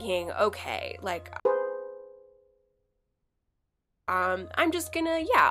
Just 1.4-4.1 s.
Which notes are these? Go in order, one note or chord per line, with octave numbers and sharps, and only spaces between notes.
G#4 B4 C5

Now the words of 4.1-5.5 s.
um, I'm just gonna, yeah,